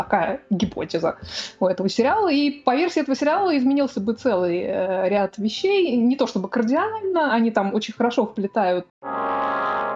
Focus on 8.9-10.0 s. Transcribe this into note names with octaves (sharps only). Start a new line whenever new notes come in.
F#2 C3 G#3 A#3 C#4 G#4